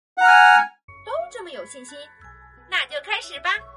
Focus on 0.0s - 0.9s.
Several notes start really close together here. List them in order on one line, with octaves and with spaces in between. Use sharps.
F#5 A#5 F6 G#5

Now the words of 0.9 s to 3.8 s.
都这么有信心，那就开始吧，